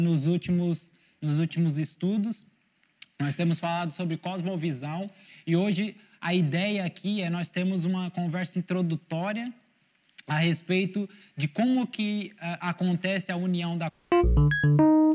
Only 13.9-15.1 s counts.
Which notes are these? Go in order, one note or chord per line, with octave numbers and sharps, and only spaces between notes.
F4
A#1
D3
G#6
D3
D#4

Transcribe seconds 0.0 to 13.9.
nos, últimos, nos últimos estudos. Nós temos falado sobre cosmovisão e hoje a ideia aqui é nós temos uma conversa introdutória a respeito de como que uh, acontece a união da